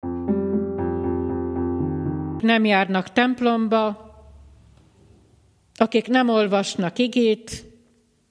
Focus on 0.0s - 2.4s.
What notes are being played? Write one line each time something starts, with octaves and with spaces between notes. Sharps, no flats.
F2
G3
G3
F2
F2
F2
F2
D#3
D#3